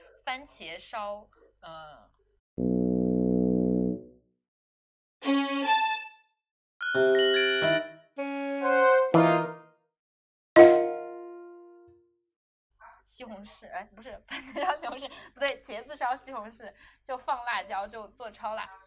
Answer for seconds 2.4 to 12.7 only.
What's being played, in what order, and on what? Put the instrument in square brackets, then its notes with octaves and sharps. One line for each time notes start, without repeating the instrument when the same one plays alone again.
[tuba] B1
[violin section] C#4
A5
[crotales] F6 F#6
[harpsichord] C3
[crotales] A#6 F#7
G#6 A6 D7
[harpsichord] D#3 E4
[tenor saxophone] C#4
[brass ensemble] C5 [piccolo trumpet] F#5
[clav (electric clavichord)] E3 [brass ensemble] A#3 D#4 F4 [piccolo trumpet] A#4 [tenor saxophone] D#5
[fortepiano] F4 A#4 [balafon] D#5 F#5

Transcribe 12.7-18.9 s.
西红柿，哎不是 番茄烧西红柿，不对茄子烧西红柿，就放辣椒就做超辣，